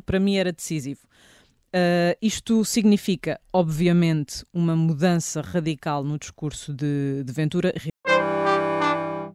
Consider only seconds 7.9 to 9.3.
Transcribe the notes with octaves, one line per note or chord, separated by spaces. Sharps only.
G2 E3 G3 C5
G4
D4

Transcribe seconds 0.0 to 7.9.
para mim era decisivo. Uh, isto significa, obviamente, uma mudança radical no discurso de, de Ventura,